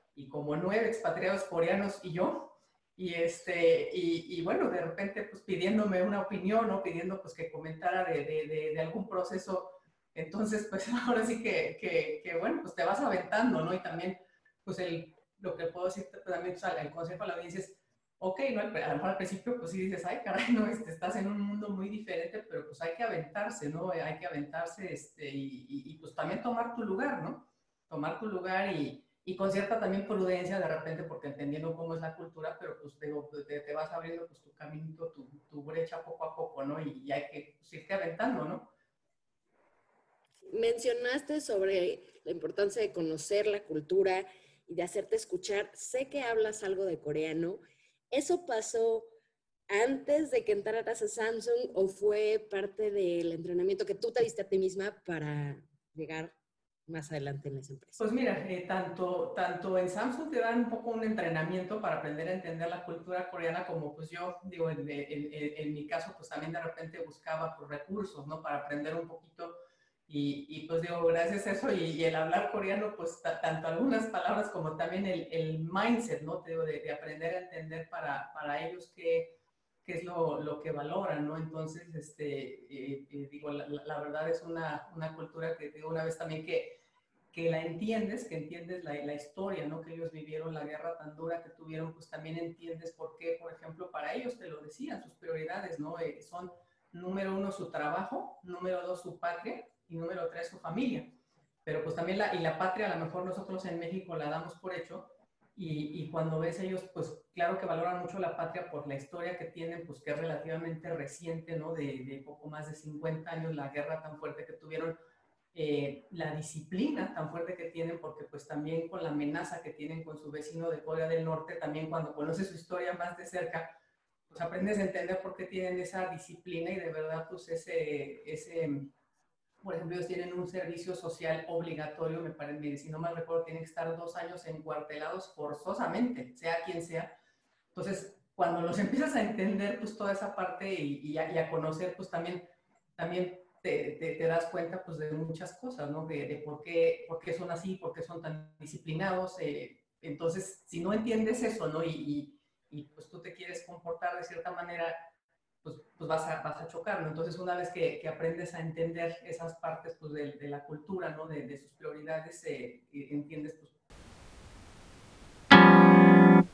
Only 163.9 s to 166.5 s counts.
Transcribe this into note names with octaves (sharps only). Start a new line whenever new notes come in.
F3 G3 B3 C#4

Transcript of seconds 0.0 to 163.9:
y como nueve expatriados coreanos y yo, y, este, y, y, bueno, de repente pues pidiéndome una opinión o pidiendo pues que comentara de, de, de, algún proceso. Entonces, pues ahora sí que, que, que, bueno, pues te vas aventando, ¿no? Y también, pues el, lo que puedo decir también, pues, el consejo a la audiencia es, ok, ¿no? A lo mejor al principio pues sí dices, ay, caray, no, este, estás en un mundo muy diferente, pero pues hay que aventarse, ¿no? Hay que aventarse este, y, y, y pues también tomar tu lugar, ¿no? Tomar tu lugar y, y con cierta también prudencia de repente, porque entendiendo cómo es la cultura, pero pues te, te vas abriendo pues tu camino, tu, tu, brecha poco a poco, ¿no? Y, y hay que pues, irte aventando, ¿no? Mencionaste sobre la importancia de conocer la cultura y de hacerte escuchar. Sé que hablas algo de coreano. ¿Eso pasó antes de que entraras a Samsung o fue parte del entrenamiento que tú te diste a ti misma para llegar más adelante en esa empresa? Pues mira, eh, tanto, tanto en Samsung te dan un poco un entrenamiento para aprender a entender la cultura coreana, como pues yo, digo, en, en, mi caso, pues también de repente buscaba por recursos, ¿no? Para aprender un poquito. Y, y pues digo, gracias a eso y, el hablar coreano, pues tanto algunas palabras como también el, el mindset, ¿no? Te digo, de, de, aprender a entender para, para ellos qué, qué es lo, lo, que valoran, ¿no? Entonces, este, eh, eh, digo, la, verdad es una, una cultura que digo una vez también que que la entiendes, que entiendes la, la, historia, ¿no? Que ellos vivieron la guerra tan dura que tuvieron, pues también entiendes por qué, por ejemplo, para ellos te lo decían, sus prioridades, ¿no? Eh, son número uno su trabajo, número dos su patria y número tres su familia. Pero pues también la, y la patria a lo mejor nosotros en México la damos por hecho y, y cuando ves ellos, pues claro que valoran mucho la patria por la historia que tienen, pues que es relativamente reciente, ¿no? De, de poco más de 50 años, la guerra tan fuerte que tuvieron eh, la disciplina tan fuerte que tienen, porque pues también con la amenaza que tienen con su vecino de Corea del Norte, también cuando conoces su historia más de cerca, pues aprendes a entender por qué tienen esa disciplina y de verdad pues ese, ese por ejemplo, ellos tienen un servicio social obligatorio, me parece, si no mal recuerdo, tienen que estar dos años encuartelados forzosamente, sea quien sea. Entonces, cuando los empiezas a entender, pues toda esa parte y, y, a, y a, conocer, pues también, también te, das cuenta pues de muchas cosas, ¿no? De, por, qué, por qué son así, por qué son tan disciplinados. Eh, entonces, si no entiendes eso, ¿no? Y, y, pues tú te quieres comportar de cierta manera, pues, pues vas, a, vas a chocar, ¿no? Entonces, una vez que, que aprendes a entender esas partes pues, de, de la cultura, ¿no? De, de sus prioridades, eh, entiendes pues,